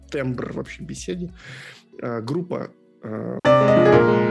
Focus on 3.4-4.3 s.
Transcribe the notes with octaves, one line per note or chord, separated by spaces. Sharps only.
C3 D5
G#3
D#5
F3
G#4
A#2 A#4
G#3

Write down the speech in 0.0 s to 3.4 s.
тембр вообще беседе. А, группа а,